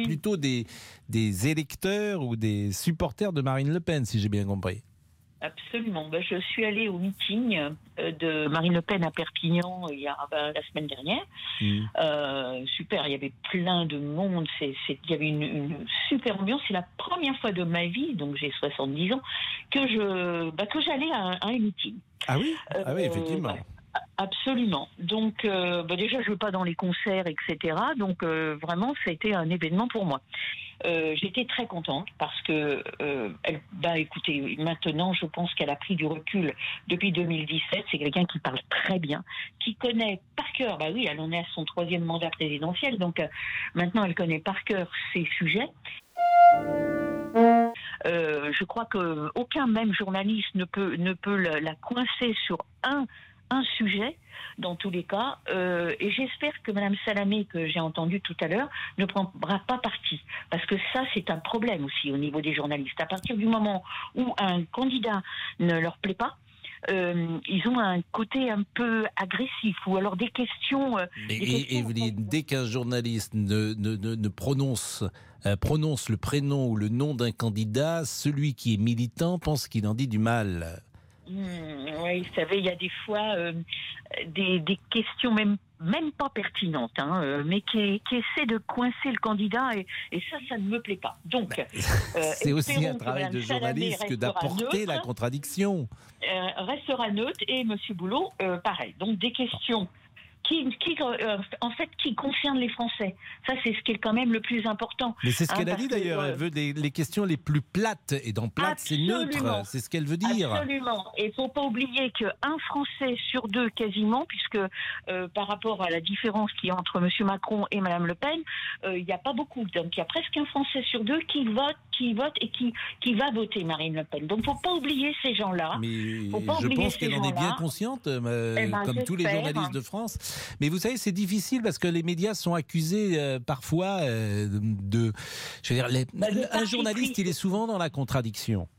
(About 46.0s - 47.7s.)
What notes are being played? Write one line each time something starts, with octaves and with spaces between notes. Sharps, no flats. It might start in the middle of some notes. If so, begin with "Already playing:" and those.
F5
A1 D#2 D4
A#3